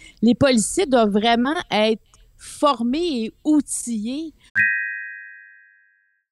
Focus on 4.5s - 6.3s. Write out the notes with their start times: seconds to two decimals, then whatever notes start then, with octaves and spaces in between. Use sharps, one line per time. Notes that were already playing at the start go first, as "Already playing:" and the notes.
4.56 G6 G#6 A#6 B6 D#7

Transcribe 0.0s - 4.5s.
les policiers doivent vraiment être formés et outillés